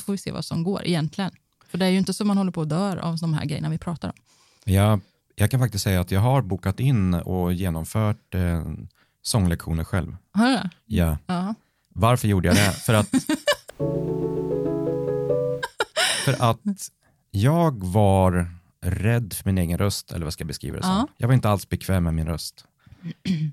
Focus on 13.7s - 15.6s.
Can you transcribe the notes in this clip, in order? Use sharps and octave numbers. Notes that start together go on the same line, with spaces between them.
C#2 C#3 E3 A4 C#5
F#4 A4
F#4 A4
F#4 A4
F#4 A4
G#4 B4
E4 G#4
G#4 B4
G#4 B4
B4 D5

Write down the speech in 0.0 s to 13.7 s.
och får vi se vad som går egentligen. För det är ju inte så man håller på att dör av de här grejerna vi pratar om. Jag, jag kan faktiskt säga att jag har bokat in och genomfört eh, sånglektioner själv. Har du det? Ja. Ja. Varför gjorde jag det? För att,